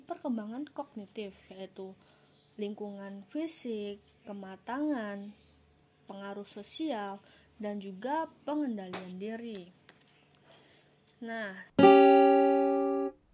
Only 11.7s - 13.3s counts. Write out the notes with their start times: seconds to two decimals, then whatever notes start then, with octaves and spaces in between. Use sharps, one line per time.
11.79 C#4 G4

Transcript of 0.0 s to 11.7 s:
perkembangan kognitif, yaitu lingkungan fisik, kematangan, pengaruh sosial, dan juga pengendalian diri. Nah,